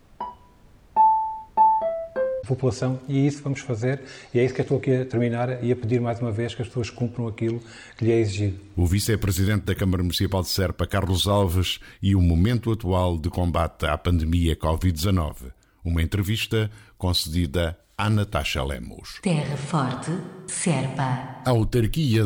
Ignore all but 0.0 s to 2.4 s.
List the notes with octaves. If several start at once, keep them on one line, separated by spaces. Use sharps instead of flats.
B5
A5
A5
E5
C5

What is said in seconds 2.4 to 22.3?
população e é isso vamos fazer e é isso que eu estou aqui a terminar e a pedir mais uma vez que as pessoas cumpram aquilo que lhe é exigido. O vice-presidente da Câmara Municipal de Serpa, Carlos Alves, e o momento atual de combate à pandemia Covid-19. Uma entrevista concedida a Natasha Lemos. Terra Forte, Serpa. A autarquia